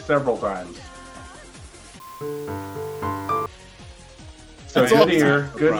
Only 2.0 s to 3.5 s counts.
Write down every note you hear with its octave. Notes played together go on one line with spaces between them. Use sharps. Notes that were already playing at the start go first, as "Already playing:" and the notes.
Already playing: C6
D3
G2
D3
G2 C6
D3 D6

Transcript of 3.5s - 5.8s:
So That's good awesome. ear, good Surprise.